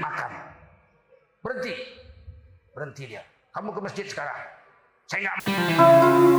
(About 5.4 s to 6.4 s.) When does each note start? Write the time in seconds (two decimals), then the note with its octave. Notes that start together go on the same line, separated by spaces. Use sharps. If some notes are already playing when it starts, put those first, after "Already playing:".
5.48 G3
5.58 F3
5.68 E3
5.78 C#3 E4
6.02 F4